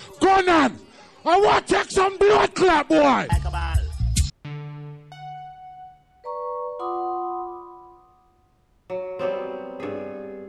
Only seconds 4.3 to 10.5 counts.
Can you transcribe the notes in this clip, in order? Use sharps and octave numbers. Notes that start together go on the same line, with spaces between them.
D3
F#5
B4 D5 A#5 C#6
F4 F#5 B5 C6 D6 D#6
F#3
F#3 G3 B3 C4
G2 G#4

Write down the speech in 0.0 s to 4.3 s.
Go on! I want to take some blood clot boy! I